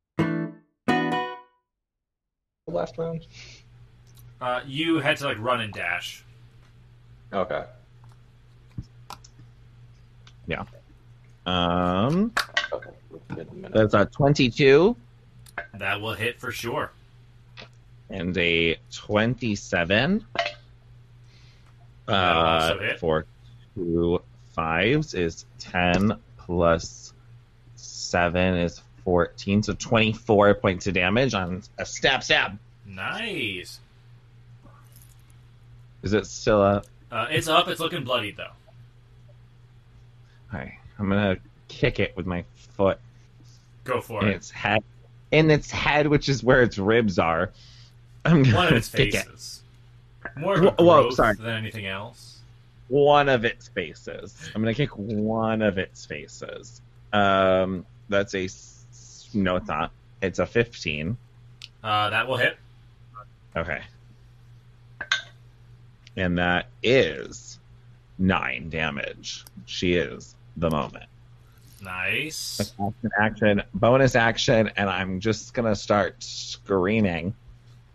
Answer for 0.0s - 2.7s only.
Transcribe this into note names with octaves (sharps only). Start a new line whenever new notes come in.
E3 A3 D4
E3 B3 D4 F#4 B4
F#4 B4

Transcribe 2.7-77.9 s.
last round? Uh, you had to like run and dash. Okay. Yeah. Um, Okay. That's a 22 That will hit for sure. and a 27. That'll Uh, also for two fives is 10 plus 7 is 14, so 24 points of damage on a stab stab. Nice. Is it still up? Uh, it's up. It's looking bloody, though. Alright, I'm gonna kick it with my foot Go for in it. its head. In its head, which is where its ribs are. I'm gonna One of its kick it. More of a Whoa, sorry. than anything else. One of its faces. I'm gonna kick one of its faces. Um, that's a. s- No, it's not. It's a 15. Uh, that will hit. Okay. And that is nine damage. She is the moment. Nice. Action, action, bonus action, and I'm just gonna start screaming.